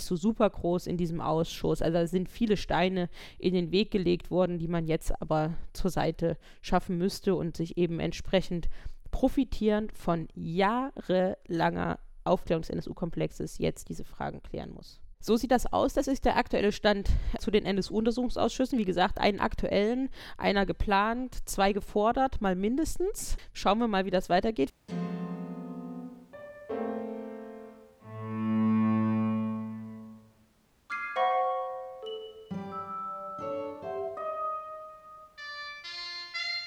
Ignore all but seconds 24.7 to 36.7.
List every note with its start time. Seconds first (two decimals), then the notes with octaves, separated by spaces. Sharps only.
24.88 F3 F#3 G#3 B3 C4 A4
26.33 D5
26.69 A3 A#3 C4
28.03 A2 A3
30.90 D6 F6 G#6 C7 D#7
31.16 C5 E5 F#5 B5 C#6 A#6
32.03 A4 F#7
32.51 G3 D5
32.72 E6
33.38 D4 A4 C#5
33.82 G4 C5 E5 F#5
34.17 D#5
35.38 D5
35.84 F4
36.34 F5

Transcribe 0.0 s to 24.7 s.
so super groß in diesem Ausschuss. Also sind viele Steine in den Weg gelegt worden, die man jetzt aber zur Seite schaffen müsste und sich eben entsprechend profitierend von jahrelanger Aufklärung des NSU-Komplexes jetzt diese Fragen klären muss. So sieht das aus. Das ist der aktuelle Stand zu den NSU-Untersuchungsausschüssen. Wie gesagt, einen aktuellen, einer geplant, zwei gefordert, mal mindestens. Schauen wir mal, wie das weitergeht.